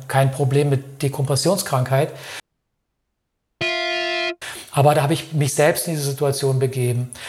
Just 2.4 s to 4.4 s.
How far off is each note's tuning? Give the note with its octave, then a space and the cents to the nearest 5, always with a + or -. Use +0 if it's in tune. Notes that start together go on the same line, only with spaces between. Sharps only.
F4 +0 E5 -10